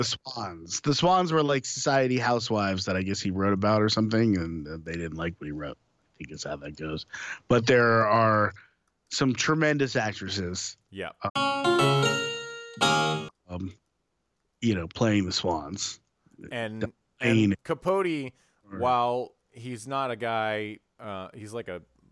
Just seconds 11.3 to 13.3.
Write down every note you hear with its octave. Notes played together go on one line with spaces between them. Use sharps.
C#4
F4
C#3 E5
A#4 A#5
D#2 A#3 A#4 G#5 D#6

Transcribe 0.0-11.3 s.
the it. Swans. The Swans were like society housewives that I guess he wrote about or something, and uh, they didn't like what he wrote. I think is how that goes. But there are some tremendous actresses Yeah.